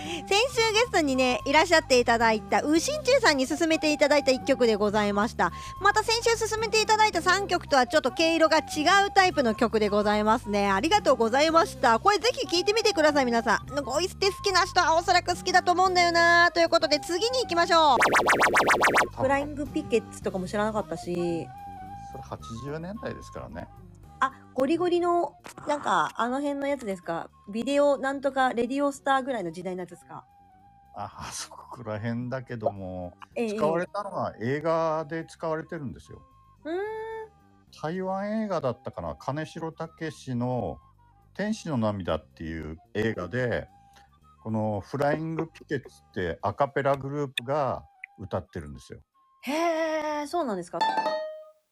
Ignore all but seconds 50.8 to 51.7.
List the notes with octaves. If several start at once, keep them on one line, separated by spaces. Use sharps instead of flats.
A5
G5
A5
D#5